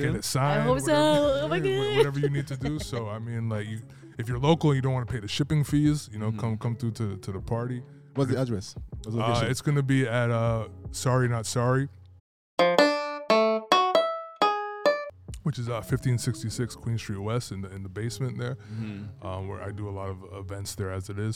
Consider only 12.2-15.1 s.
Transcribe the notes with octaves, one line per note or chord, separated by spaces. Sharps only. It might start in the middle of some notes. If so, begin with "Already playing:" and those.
F3
D4
A3
F#4
E5
G#4
D5